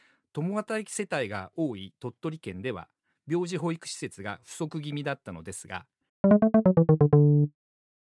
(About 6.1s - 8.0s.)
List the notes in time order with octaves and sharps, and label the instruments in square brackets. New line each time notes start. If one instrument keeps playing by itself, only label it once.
[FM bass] G3
G#3
A3
A3
F#3
E3
D#3
D3
D3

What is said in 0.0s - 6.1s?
共働き世帯が多い鳥取県では、病児保育施設が不足気味だったのですが、